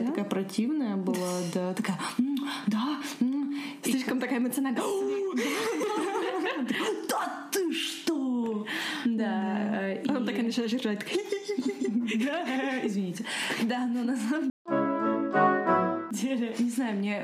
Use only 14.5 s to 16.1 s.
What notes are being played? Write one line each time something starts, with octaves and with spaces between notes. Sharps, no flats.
C#3 G#3 C#4 E4
B2 A3 C#4
D#3 G#3 C#4 F#4
A2 F#3 B3 E4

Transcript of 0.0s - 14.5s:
да? я такая противная была, да, такая, да, слишком такая эмоциональная. Да ты что? Да. И... Потом такая начинаешь ржать. Да, извините. Да, но на самом